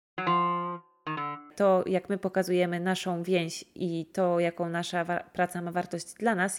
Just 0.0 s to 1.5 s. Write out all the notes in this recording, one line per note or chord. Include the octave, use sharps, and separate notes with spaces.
F#3
F3
D#3
D3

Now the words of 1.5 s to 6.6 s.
To, jak my pokazujemy naszą więź i to, jaką nasza praca ma wartość dla nas,